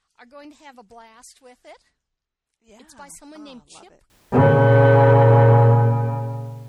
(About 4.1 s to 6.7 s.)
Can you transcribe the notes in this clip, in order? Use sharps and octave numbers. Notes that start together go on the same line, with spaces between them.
A#2 C#3